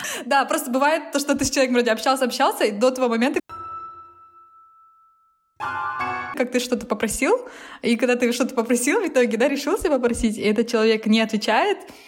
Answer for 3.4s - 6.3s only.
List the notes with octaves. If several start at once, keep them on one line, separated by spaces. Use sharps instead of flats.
E6
G#5 A5 C6 D6 F6 F#6
B2 F#5 C#6 G#6 C#7 E7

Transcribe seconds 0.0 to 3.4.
Да, просто бывает то, что ты с человеком вроде общался, общался, и до того момента,